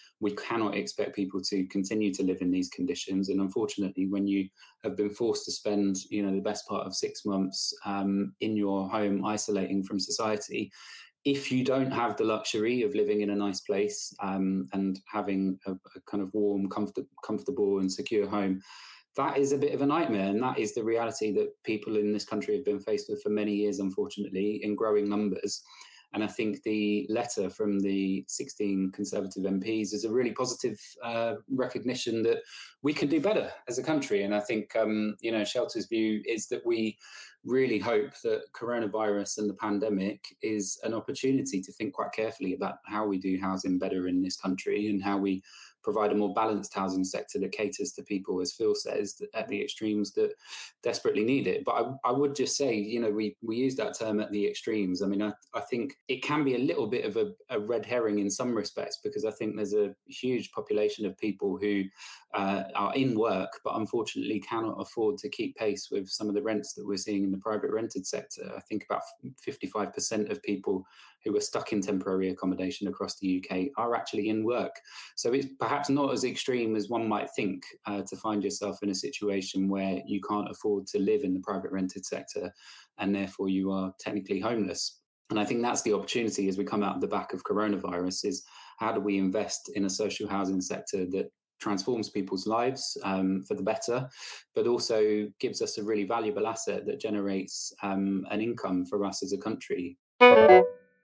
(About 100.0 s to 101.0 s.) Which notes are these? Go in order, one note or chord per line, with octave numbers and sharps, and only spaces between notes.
B3
C#5
A3
D5
F#3 B4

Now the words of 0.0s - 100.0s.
we cannot expect people to continue to live in these conditions. And unfortunately, when you have been forced to spend, you know, the best part of six months um, in your home, isolating from society, if you don't have the luxury of living in a nice place um, and having a, a, kind of warm, comfort, comfortable, and secure home, that is a bit of a nightmare. And that is the reality that people in this country have been faced with for many years, unfortunately, in growing numbers. And I think the letter from the 16 Conservative MPs is a really positive uh, recognition that we can do better as a country. And I think, um, you know, Shelter's view is that we really hope that coronavirus and the pandemic is an opportunity to think quite carefully about how we do housing better in this country and how we provide a more balanced housing sector that caters to people, as Phil says, at the extremes that desperately need it. But I, I would just say, you know, we, we use that term at the extremes. I mean, I, I think it can be a little bit of a, a red herring in some respects because I think there's a huge population of people who uh, are in work but unfortunately cannot afford to keep pace with some of the rents that we're seeing in the private rented sector. I think about 55% of people who are stuck in temporary accommodation across the UK are actually in work. So it's perhaps not as extreme as one might think uh, to find yourself in a situation where you can't afford to live in the private rented sector and therefore you are technically homeless. And I think that's the opportunity as we come out of the back of coronavirus is how do we invest in a social housing sector that transforms people's lives um, for the better, but also gives us a really valuable asset that generates um, an income for us as a country.